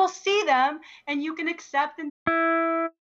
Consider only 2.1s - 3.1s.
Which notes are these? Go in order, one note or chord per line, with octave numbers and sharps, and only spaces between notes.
E4